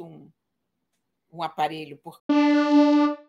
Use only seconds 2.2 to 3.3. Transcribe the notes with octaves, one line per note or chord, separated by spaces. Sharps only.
D4